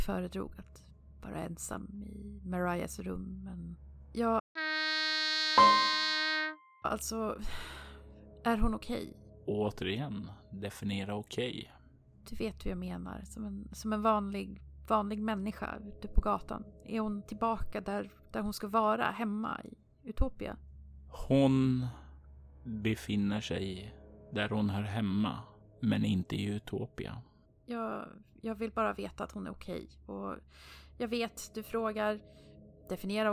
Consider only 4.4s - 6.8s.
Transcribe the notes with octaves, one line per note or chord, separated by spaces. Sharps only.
D#4
C6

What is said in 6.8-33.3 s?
alltså... Är hon okej? Okay? Återigen, definiera okej. Okay. Du vet hur jag menar. Som en, som en vanlig, vanlig människa ute på gatan. Är hon tillbaka där, där hon ska vara, hemma i Utopia? Hon befinner sig där hon hör hemma, men inte i Utopia. Jag, jag vill bara veta att hon är okej. Och jag vet, du frågar, definiera